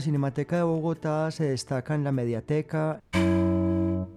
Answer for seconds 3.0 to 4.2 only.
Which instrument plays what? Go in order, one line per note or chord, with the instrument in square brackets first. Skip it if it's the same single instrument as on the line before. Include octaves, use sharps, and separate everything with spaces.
[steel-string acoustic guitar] F#2 [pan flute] E4